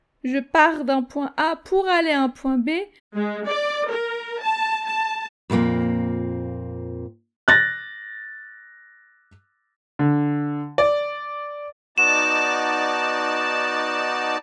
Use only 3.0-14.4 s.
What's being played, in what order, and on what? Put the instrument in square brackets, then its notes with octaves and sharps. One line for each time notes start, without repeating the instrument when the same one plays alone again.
[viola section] G#3
D5
A#4
A5
A5
[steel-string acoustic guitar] F2 A#2 G#3 A#3 C4
[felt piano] F#6 A6 A#6
[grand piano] D3
D5
[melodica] B3 F#4 [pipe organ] D#4 D5 A5 [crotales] E7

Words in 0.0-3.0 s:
je pars d'un point A pour aller à un point B,